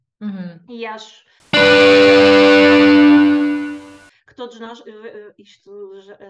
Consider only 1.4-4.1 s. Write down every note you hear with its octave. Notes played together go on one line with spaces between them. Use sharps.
D4 B4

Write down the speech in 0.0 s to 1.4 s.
Uhum. e acho